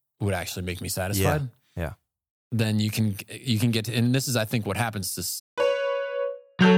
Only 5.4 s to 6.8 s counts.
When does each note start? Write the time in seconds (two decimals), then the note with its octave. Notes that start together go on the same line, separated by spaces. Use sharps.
5.58 B4 C#5
6.61 F#3 A4 G6 F7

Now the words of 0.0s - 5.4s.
would actually make me satisfied? yeah, yeah. then you can you can get to, and this is I think what happens to